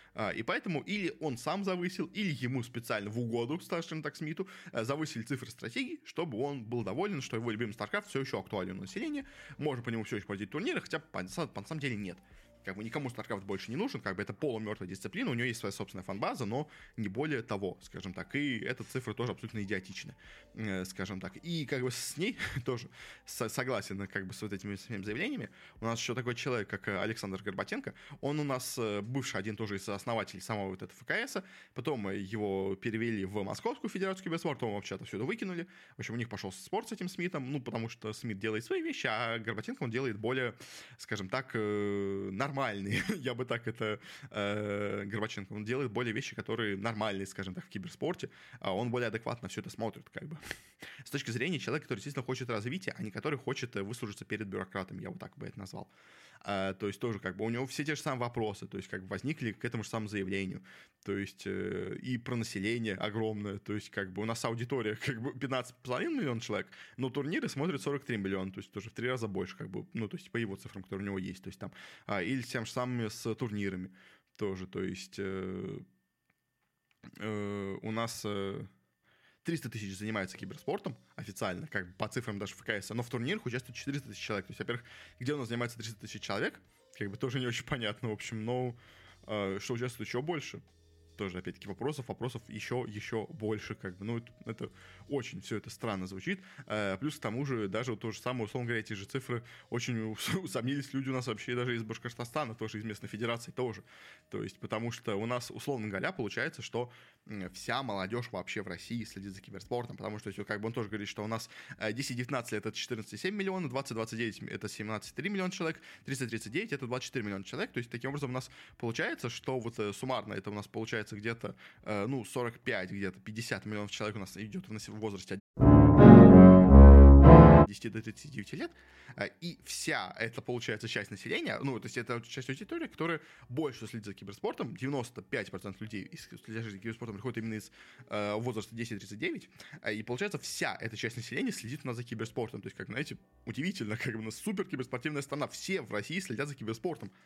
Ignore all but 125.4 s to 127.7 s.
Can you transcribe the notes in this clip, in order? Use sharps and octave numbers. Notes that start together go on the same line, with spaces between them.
A1 D2
F#1 A#2 G#3
F#2
C#2 C#3
E2 A2 D3 E3 F3